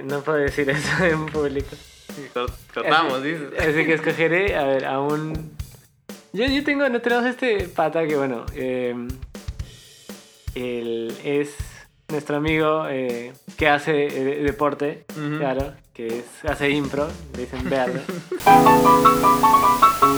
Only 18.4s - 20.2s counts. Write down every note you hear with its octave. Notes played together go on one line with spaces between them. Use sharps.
C#3 E3 B3 G5 B5
A5 C#6
B5 D6
C#6 E6
B5 D6
A5 C#6
C#6
B5 D6
C#6 E6
C#3 C#6 E6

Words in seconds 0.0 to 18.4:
No puedo decir eso en público. Cort- Cortamos, dices. Así que escogeré, a ver, a un. Yo, yo tengo. No tenemos este pata que, bueno. em, él es nuestro amigo eh, que hace eh, deporte, claro, que es, hace impro, le dicen verde,